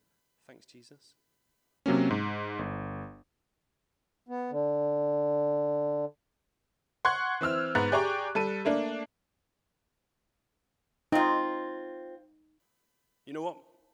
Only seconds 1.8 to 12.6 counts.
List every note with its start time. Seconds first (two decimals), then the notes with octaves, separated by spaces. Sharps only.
1.86 C3 F#3 A#3 C#4
2.10 G#2
2.59 G1
4.29 B3
4.51 D3
7.05 F#5 C6 C#6 F#6 G#6
7.41 E3 C4 E6 F6
7.75 G#2 B3 A#5 F#6 A6
7.92 G4 G#4 D5 G5 A#5 C#6
8.35 G3 A4 D#7
8.65 A3 A#3 D4
11.12 C4 D#4 F4